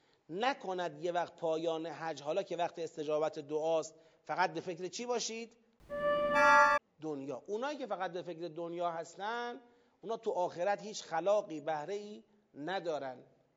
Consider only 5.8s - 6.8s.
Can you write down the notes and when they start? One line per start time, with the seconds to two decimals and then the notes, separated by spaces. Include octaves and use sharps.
5.93 D5
6.35 C#4 A5 D6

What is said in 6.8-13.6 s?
دنیا. اونایی که فقط به فکر دنیا هستن اونا تو آخرت هیچ خلاقی بهره ای ندارن.